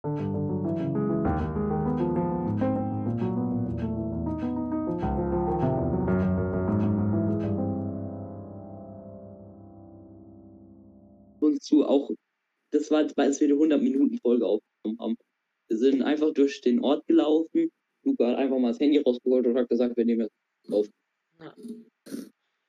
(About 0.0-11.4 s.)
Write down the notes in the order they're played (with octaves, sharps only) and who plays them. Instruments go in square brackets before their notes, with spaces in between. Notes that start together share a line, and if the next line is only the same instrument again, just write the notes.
[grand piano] D3
G2
D3
F#3
E3
C#3
G#3
E3
D#2
D#2
G#3
D#3
B3
F3
F3
B3
G#2
C4
C4
G#2
A#2
F#3
B3
A#2
E2
A3
E3
E2
D#4
B3
D#4
D#4
F3
C#2
F3
F3
D#3
C3
E2
F#3
F#2
F#2
F#2
F#2
G#2
G#2
G#2
E3
G#3
G2
C4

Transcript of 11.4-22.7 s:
und zu auch, das war, als wir die 100 Minuten Folge aufgenommen haben. Wir sind einfach durch den Ort gelaufen. Luca hat einfach mal das Handy rausgeholt und hat gesagt, wir nehmen jetzt auf. Ja.